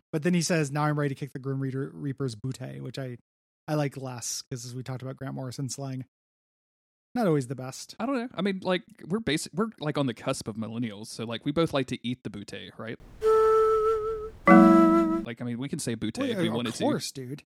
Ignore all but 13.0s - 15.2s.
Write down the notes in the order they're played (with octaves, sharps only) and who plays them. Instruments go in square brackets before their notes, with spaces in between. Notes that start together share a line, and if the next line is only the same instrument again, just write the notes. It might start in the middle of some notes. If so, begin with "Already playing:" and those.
[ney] A4
[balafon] F#3 G#3 A#3 [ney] E4